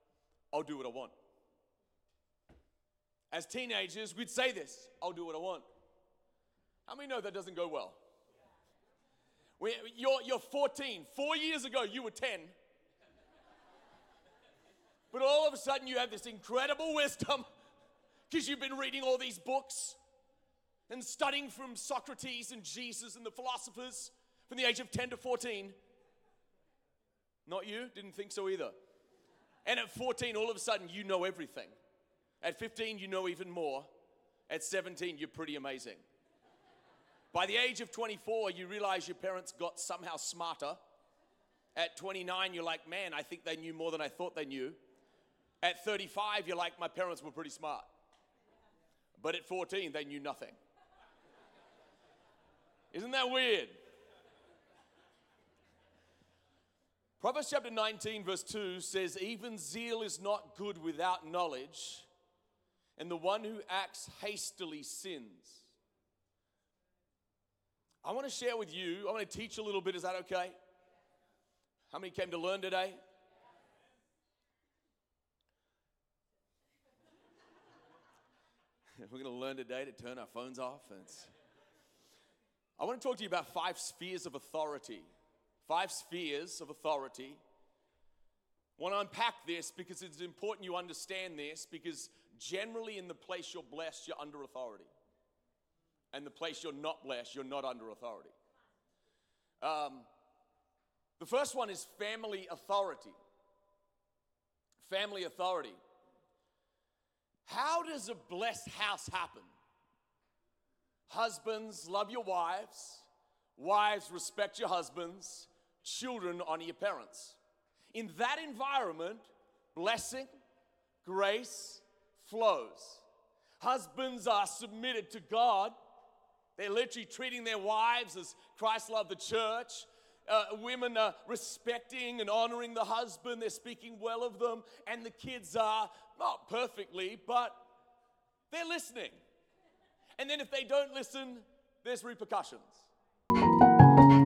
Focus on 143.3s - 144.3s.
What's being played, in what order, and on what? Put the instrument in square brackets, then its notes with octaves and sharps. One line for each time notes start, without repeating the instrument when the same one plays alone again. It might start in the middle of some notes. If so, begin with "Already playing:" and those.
Already playing: [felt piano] F#3 A#3 B5
E3 A#5
A#3 F#5
C#3 G#5
C#4 A#5